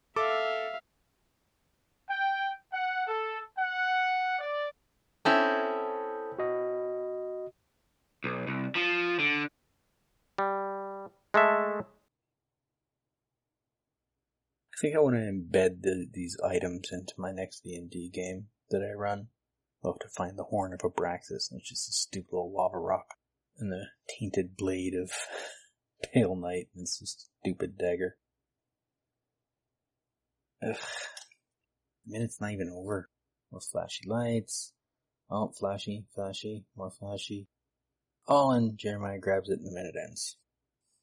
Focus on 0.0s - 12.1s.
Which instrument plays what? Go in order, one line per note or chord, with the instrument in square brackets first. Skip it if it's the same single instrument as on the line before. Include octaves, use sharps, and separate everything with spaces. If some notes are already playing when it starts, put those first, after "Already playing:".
[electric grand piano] A4 D6 [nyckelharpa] E5 F5
[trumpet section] G5
F#5
A4
F#5
D5
[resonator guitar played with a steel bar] C4 C#4 E4 [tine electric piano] A4 A5 D#6
[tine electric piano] F#4 D#5
[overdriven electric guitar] B1
C2
F3
D3
[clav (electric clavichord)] G3
G#3 A3 A4 E5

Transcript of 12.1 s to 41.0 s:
think I want to embed the, these items into my next D&D game that I run. Have to find the horn of Abraxas, and it's just a stupid little lava rock. And the tainted blade of Pale Knight and it's a stupid dagger. Ugh. The minute's not even over. More flashy lights. Oh, flashy, flashy, more flashy. Oh, and Jeremiah grabs it and the minute ends.